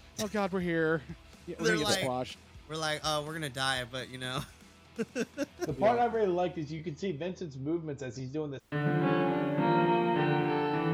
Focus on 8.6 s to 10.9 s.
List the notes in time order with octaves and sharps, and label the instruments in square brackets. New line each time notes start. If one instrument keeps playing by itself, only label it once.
[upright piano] D3
F3
[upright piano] G3 [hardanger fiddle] C#4
[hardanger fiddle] D4
[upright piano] F3 [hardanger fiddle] A#3
[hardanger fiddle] A#3
[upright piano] D3 [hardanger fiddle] G4
[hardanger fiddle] A4
[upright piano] E3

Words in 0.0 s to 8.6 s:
Oh God, we're here. Yeah, we're They're gonna get like- squashed. We're like, oh, we're gonna die, but you know, The part I really liked is you can see Vincent's movements as he's doing the